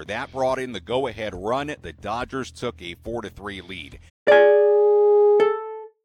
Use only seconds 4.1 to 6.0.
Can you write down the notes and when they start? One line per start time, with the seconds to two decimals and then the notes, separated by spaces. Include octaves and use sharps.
4.28 G#4 D5 G#5
5.40 A4